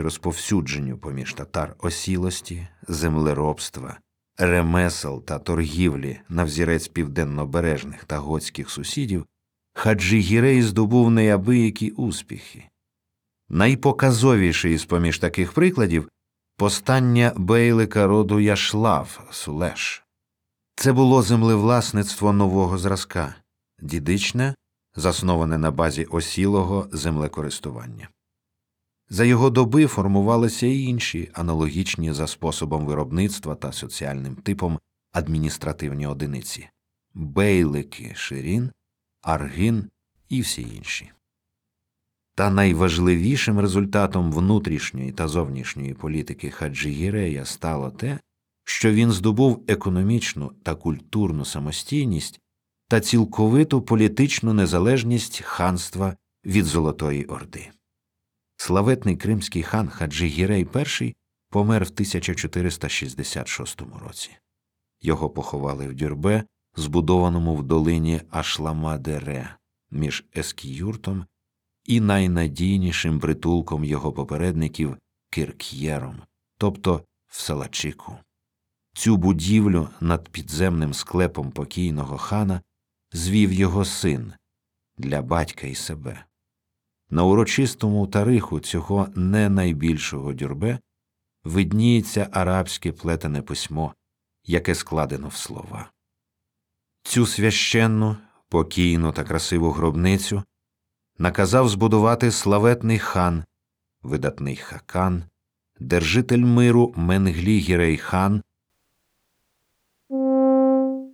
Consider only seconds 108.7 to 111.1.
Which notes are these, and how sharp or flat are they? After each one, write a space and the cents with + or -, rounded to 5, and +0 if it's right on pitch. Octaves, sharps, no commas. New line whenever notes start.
C4 +20